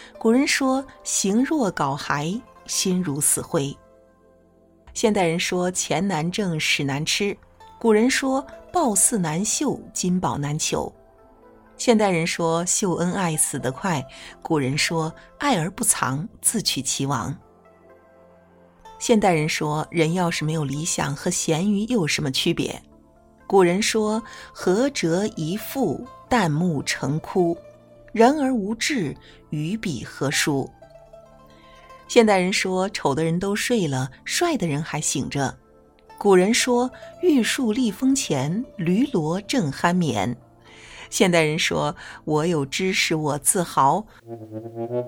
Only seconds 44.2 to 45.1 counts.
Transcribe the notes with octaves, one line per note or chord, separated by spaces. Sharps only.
A#2
A2
A2
A#2
A#2
B2